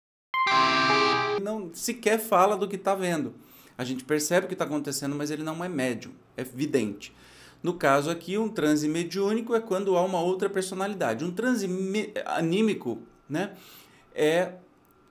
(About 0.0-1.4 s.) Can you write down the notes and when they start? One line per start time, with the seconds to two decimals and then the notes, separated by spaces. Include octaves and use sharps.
0.34 C6
0.47 E4 G4
0.90 G#4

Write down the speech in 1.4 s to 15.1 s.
não sequer fala do que está vendo. A gente percebe o que está acontecendo, mas ele não é médium, é vidente. No caso aqui, um transe mediúnico é quando há uma outra personalidade. Um transe anímico né, é